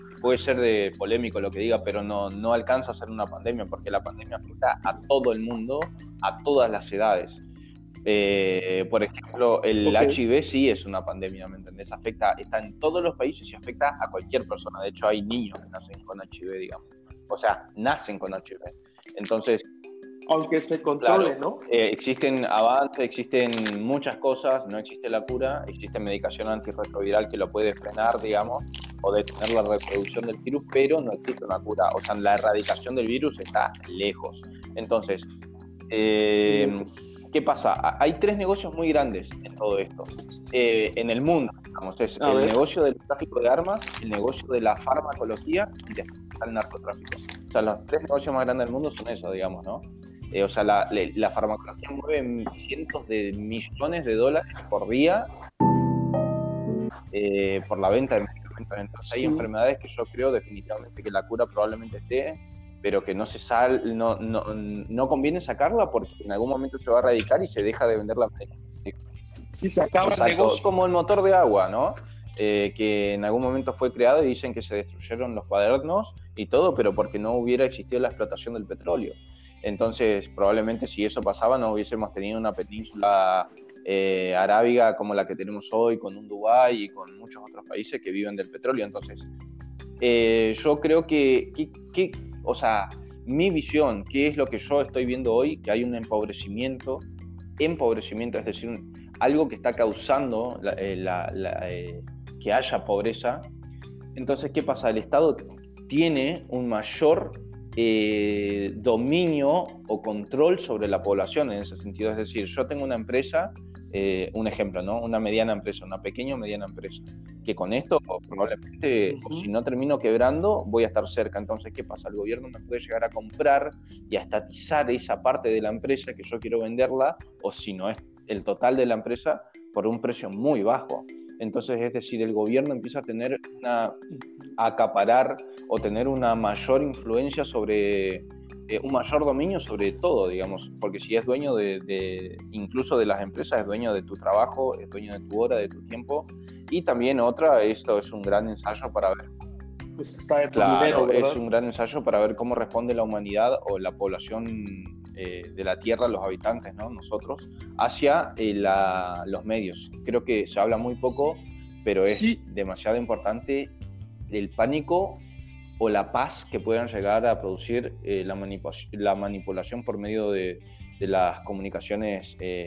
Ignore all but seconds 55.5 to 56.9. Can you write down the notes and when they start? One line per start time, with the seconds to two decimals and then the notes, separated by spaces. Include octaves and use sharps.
55.60 E2 C3 E3 G3 A5
56.14 D#5
56.67 B2 F#3 A3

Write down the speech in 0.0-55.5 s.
puede ser de polémico lo que diga, pero no, no alcanza a ser una pandemia, porque la pandemia afecta a todo el mundo, a todas las edades. Eh, por ejemplo, el HIV sí es una pandemia, ¿me entendés? Afecta, está en todos los países y afecta a cualquier persona. De hecho, hay niños que nacen con HIV, digamos. O sea, nacen con HIV. Entonces, aunque se controle, ¿no? Eh, existen avances, existen muchas cosas, no existe la cura, existe medicación antirretroviral que lo puede frenar, digamos, o detener la reproducción del virus, pero no existe una cura. O sea, la erradicación del virus está lejos. Entonces, eh, ¿qué pasa? Hay tres negocios muy grandes en todo esto, eh, en el mundo. Digamos, es el negocio del tráfico de armas, el negocio de la farmacología y después el narcotráfico. O sea, los tres negocios más grandes del mundo son esos, digamos, ¿no? Eh, o sea, la, la, farmacología mueve cientos de millones de dólares por día